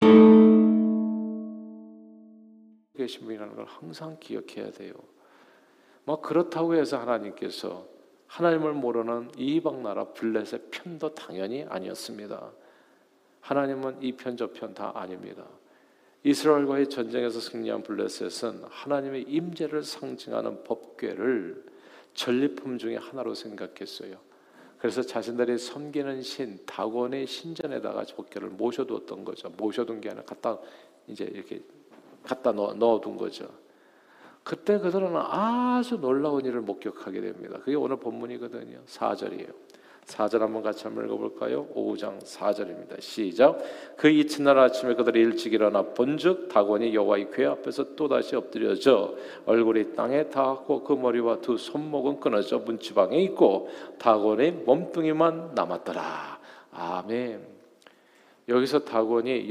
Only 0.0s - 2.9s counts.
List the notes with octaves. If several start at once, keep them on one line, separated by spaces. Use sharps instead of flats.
A3 D#4 E4 A4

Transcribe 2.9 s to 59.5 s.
계신 분이라는 걸 항상 기억해야 돼요. 뭐 그렇다고 해서 하나님께서 하나님을 모르는 이방 나라 블렛의 편도 당연히 아니었습니다. 하나님은 이편저편다 아닙니다. 이스라엘과의 전쟁에서 승리한 블레셋은 하나님의 임재를 상징하는 법궤를 전리품 중에 하나로 생각했어요. 그래서 자신들이 섬기는 신 다곤의 신전에다가 법궤를 모셔두었던 거죠. 모셔둔 게 아니라 갖다 이제 이렇게 갖다 넣어, 넣어둔 거죠. 그때 그들은 아주 놀라운 일을 목격하게 됩니다. 그게 오늘 본문이거든요. 4절이에요. 4절 한번 같이 한번 읽어볼까요? 5장 4절입니다. 시작. 그 이튿날 아침에 그들이 일찍 일어나 본즉 다곤이 여호와의 궤 앞에서 또다시 엎드려져 얼굴이 땅에 닿았고 그 머리와 두 손목은 끊어져 문지방에 있고 다곤의 몸뚱이만 남았더라. 아멘. 여기서 다곤이